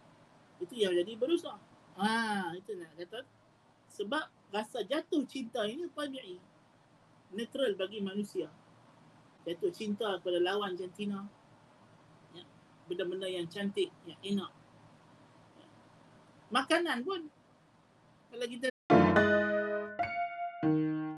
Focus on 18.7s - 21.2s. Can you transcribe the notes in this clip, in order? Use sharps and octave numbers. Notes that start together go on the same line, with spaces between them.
F#2 D#3 E3 A3 D4 F4
G#3 E4 D#5 F#6 A6
F5 C#7
D#3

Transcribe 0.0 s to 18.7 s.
Itu yang jadi berusaha. Ha, itu nak kata. Sebab rasa jatuh cinta ini tabi'i. Natural bagi manusia. Jatuh cinta kepada lawan jantina benda-benda yang cantik, yang enak. Makanan pun, kalau kita